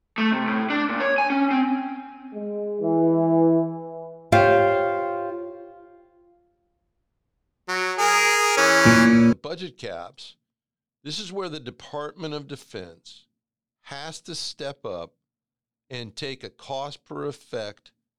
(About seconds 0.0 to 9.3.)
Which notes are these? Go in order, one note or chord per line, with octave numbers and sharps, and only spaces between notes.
A3
C3
A2
D4
A#2
C#5
G#5
C#4
C4
G#3
E3
F4 G4 C5 C#5 F5
F#3
G#4 A#4
E3 C#4
A#2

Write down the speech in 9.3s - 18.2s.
budget caps, this is where the Department of Defense has to step up and take a cost per effect